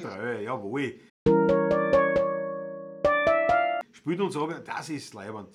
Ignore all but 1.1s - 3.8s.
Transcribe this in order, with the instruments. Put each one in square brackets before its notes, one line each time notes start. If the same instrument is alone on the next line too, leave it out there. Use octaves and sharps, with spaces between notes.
[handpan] E3 G3 C#4 E4 A#4
C#5
D5
C#5
C#5
D5
E5
F5